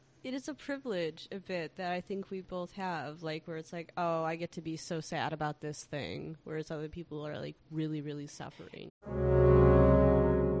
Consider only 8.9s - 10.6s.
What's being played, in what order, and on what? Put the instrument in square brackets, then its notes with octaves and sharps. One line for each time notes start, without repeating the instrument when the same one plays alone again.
[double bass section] C#2 C3 F#3 G#3